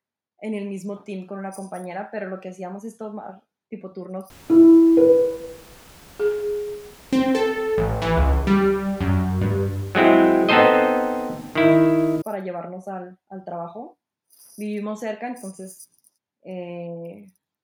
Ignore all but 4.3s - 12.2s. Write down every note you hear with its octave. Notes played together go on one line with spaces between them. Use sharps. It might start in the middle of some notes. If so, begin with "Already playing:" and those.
E4
B4
G#4
C4
A4
A1
E3
C#2
G3
F#2
G2
F#3 G#3 C4 E4
B3 C4 D#4 A4 C5 D#5
D#3 E4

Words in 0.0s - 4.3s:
en el mismo team con una compañera, pero lo que hacíamos es tomar tipo turnos